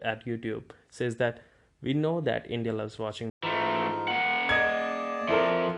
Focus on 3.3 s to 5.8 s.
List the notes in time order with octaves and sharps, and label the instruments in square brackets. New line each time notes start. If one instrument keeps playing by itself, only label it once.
[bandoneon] G#2 D#4 F4 [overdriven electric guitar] E3 A3
[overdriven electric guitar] A#3 F#5
[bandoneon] G#4 D5 A5 [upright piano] D#5 G#6
[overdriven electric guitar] F3 C4 [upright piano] E4 A4 A#4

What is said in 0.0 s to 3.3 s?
at YouTube, says that we know that India loves watching